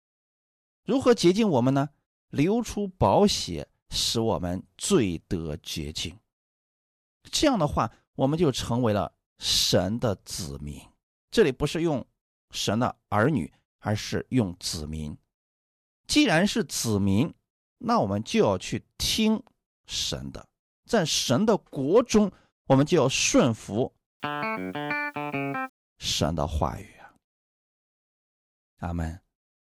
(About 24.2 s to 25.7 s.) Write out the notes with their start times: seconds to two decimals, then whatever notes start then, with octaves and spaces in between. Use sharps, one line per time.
24.24 D3
24.43 A3
24.57 F#2
24.75 D3
24.91 D4
25.16 D3
25.34 C#3
25.54 C4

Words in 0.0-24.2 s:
如何洁净我们呢？流出宝血，使我们罪得洁净。这样的话，我们就成为了神的子民。这里不是用神的儿女，而是用子民。既然是子民，那我们就要去听神的。在神的国中，我们就要顺服